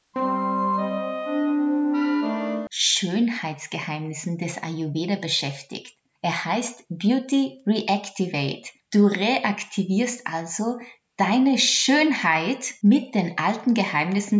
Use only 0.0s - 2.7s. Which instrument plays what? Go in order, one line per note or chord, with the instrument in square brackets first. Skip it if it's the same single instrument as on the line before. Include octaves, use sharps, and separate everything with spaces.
[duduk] G3 [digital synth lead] C4 [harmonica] C6
[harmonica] D#5
[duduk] D4
[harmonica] B5 F6
[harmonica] D#3 D4 [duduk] A3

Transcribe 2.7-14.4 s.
Schönheitsgeheimnissen des Ayurveda beschäftigt. Er heißt Beauty Reactivate. Du reaktivierst also deine Schönheit mit den alten Geheimnissen